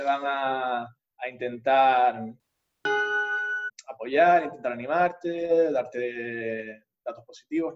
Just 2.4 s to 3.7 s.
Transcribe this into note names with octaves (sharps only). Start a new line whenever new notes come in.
G#4 F#6